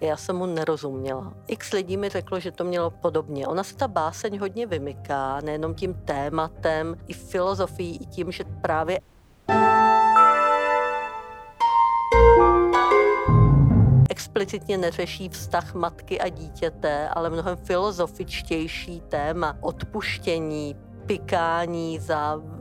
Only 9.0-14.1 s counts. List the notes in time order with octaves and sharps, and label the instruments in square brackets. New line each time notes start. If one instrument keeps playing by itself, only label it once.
[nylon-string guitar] A3 G4 [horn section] E5 [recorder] A5
[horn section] D4 B4 [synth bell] E6
[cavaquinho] A#5 C6
[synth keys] A#1 A#4 [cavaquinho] C5 A#5
[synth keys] F4 G#5 D6
[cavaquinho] C#5 F#5 [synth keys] B5 D6
[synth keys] G#4 [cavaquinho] C5
[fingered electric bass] G#1 A#2 D#3
A1 C#3
G#2 F3 A#3
C3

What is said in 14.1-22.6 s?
explicitně neřeší vztah matky a dítěte, ale mnohem filozofičtější téma odpuštění, pikání, za